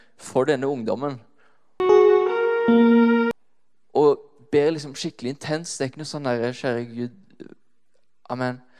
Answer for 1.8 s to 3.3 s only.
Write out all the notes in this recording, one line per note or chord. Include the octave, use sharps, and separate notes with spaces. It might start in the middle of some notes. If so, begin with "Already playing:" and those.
Already playing: F#4
G#4
A#4
A#3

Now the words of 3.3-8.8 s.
Og ber liksom skikkelig intenst. Det er ikke noe sånn derre kjære Gud Amen.